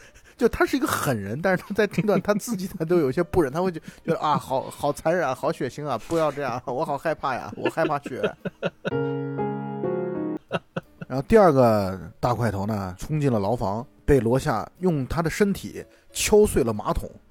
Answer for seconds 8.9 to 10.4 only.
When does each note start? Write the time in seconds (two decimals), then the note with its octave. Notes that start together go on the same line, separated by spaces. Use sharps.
8.91 C#3 A#4
9.38 G#3 G#4
9.83 F3 F#4
10.15 D#4